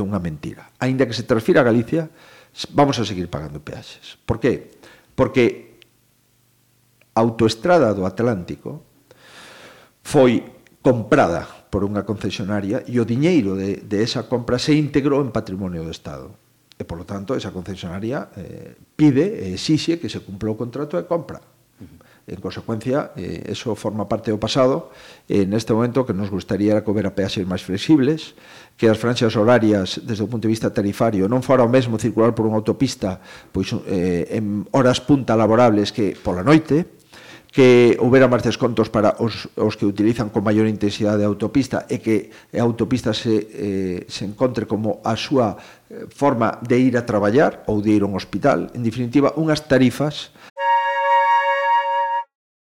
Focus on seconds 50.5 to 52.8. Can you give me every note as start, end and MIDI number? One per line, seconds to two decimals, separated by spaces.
50.58 52.18 73
50.58 52.18 82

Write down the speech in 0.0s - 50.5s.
unha mentira. Ainda que se transfira a Galicia, vamos a seguir pagando peaxes. Por qué? Porque a autoestrada do Atlántico foi comprada por unha concesionaria e o diñeiro de, de esa compra se integrou en patrimonio do Estado E, polo tanto, esa concesionaria eh, pide e exixe que se cumpla o contrato de compra. En consecuencia, eh, eso forma parte do pasado. E, neste momento, que nos gustaría era que houbera peaxes máis flexibles, que as franxas horarias, desde o punto de vista tarifario, non fora o mesmo circular por unha autopista pois, eh, en horas punta laborables que pola noite, que houbera máis descontos para os, os que utilizan con maior intensidade a autopista e que a autopista se, eh, se encontre como a súa eh, forma de ir a traballar ou de ir a un hospital. En definitiva, unhas tarifas